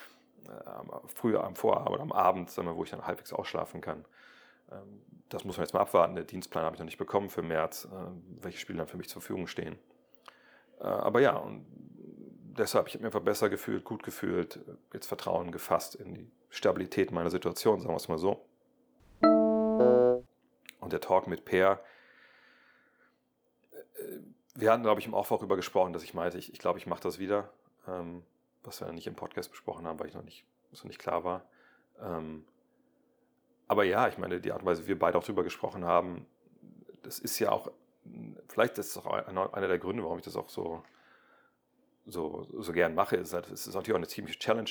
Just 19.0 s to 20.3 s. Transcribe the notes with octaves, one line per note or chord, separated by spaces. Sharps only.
A3 D#4 E5
B2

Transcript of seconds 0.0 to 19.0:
äh, früher am Vorabend oder am Abend, wir, wo ich dann halbwegs ausschlafen kann. Ähm, das muss man jetzt mal abwarten. Der Dienstplan habe ich noch nicht bekommen für März, äh, welche Spiele dann für mich zur Verfügung stehen. Äh, aber ja, und deshalb, ich habe mich einfach besser gefühlt, gut gefühlt, jetzt Vertrauen gefasst in die Stabilität meiner Situation, sagen wir es mal so.